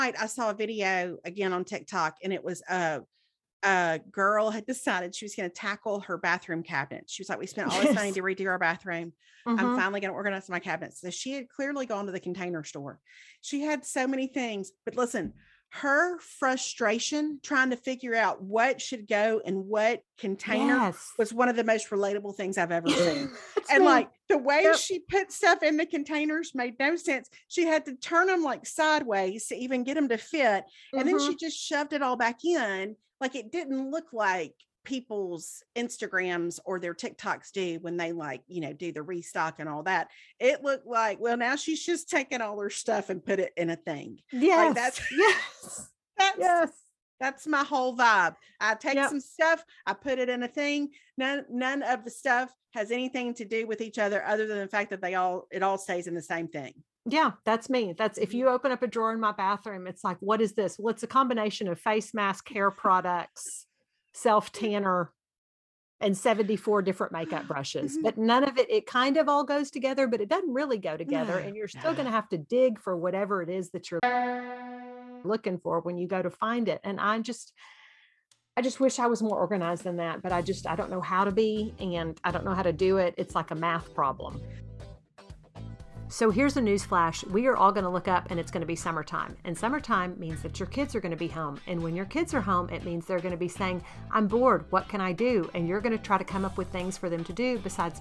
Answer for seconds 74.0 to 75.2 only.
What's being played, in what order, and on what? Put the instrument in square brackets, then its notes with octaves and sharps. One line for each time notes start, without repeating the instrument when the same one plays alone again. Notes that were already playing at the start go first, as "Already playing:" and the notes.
[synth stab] B3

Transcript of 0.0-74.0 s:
night I saw a video again on TikTok and it was uh a girl had decided she was going to tackle her bathroom cabinet. She was like, "We spent all this money to redo our bathroom. I'm Mhm. finally going to organize my cabinets." So she had clearly gone to the container store. She had so many things, but listen, her frustration trying to figure out what should go in what container Yes. was one of the most relatable things I've ever seen. And me. like the way Yep. she put stuff in the containers made no sense. She had to turn them like sideways to even get them to fit. And then Mhm. she just shoved it all back in. Like it didn't look like people's Instagrams or their TikToks do when they like, you know, do the restock and all that. It looked like, well, now she's just taking all her stuff and put it in a thing. yes. that's- yes. That's Yes. that's my whole vibe. I take Yep. some stuff, I put it in a thing. None none of the stuff has anything to do with each other other than the fact that they all it all stays in the same thing. Yeah, that's me. That's if you open up a drawer in my bathroom, it's like, what is this? Well, it's a combination of face mask, hair products, self tanner, and 74 different makeup brushes. Mhm. But none of it, it kind of all goes together, but it doesn't really go together. No, and you're still going to have to dig for whatever it is that you're